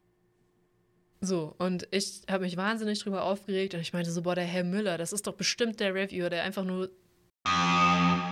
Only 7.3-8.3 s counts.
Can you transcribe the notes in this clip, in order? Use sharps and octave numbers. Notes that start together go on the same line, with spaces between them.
F2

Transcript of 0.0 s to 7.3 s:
So, und ich habe mich wahnsinnig drüber aufgeregt und ich meinte so, boah, der Herr Müller, das ist doch bestimmt der Reviewer, der einfach nur